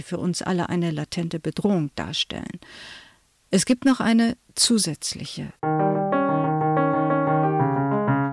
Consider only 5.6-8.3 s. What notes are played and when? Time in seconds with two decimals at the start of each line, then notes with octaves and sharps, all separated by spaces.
5.63 D#3
5.79 G3
5.95 G3
6.12 C#4
6.29 D#3
6.44 D#3
6.61 D#3
6.77 C#4
6.93 D#3
7.10 C#4
7.27 D#3
7.43 G4
7.59 C#3
7.76 C#3
7.91 G#3
8.08 C#3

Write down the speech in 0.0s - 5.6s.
für uns alle eine latente Bedrohung darstellen. Es gibt noch eine zusätzliche